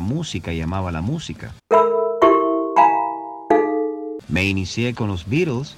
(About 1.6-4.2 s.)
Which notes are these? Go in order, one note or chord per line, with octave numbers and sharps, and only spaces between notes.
A4 A#4 E5 B5 E6
E4 G4 A#4 E5 C6 C#6
F5 G#5 A#5 B5
D#4 G#4 A4 F5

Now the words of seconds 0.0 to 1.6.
música y amaba la música.